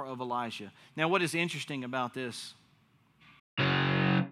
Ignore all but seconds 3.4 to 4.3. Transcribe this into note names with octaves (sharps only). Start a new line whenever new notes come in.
C#3 F#3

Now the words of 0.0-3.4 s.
of Elijah. Now, what is interesting about this?